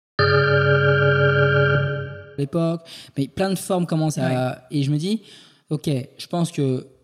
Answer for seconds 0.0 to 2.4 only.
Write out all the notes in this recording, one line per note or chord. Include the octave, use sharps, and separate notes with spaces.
G2 C#3 G#4 D5 F6 G6